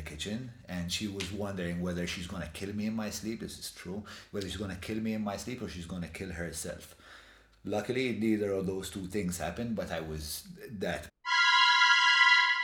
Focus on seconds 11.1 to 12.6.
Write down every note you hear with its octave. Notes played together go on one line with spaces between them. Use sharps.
B5 C6 F6 G#6 B6